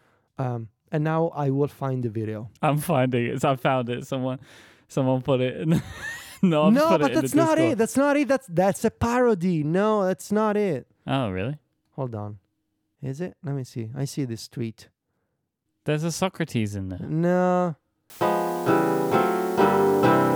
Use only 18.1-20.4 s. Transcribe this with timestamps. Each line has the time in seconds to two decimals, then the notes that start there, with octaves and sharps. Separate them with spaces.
18.21 F3 G#3 B3
18.66 C#3 E3 G3
19.11 F#3 A3 C4 F4
19.58 G2 D3 G3 A#3
20.03 C3 E3 G3 C4